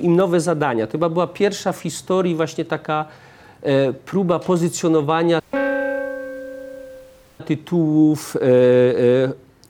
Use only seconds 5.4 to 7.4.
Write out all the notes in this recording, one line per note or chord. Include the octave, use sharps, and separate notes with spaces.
C#4 C5 G6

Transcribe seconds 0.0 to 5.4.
im nowe zadania. To chyba była pierwsza w historii właśnie taka e, próba pozycjonowania